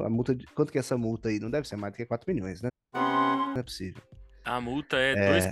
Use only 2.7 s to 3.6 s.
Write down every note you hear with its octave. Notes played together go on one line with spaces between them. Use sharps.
C3 B3 C#4 F#5 C6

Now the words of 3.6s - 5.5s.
Não é possível. A multa é, É.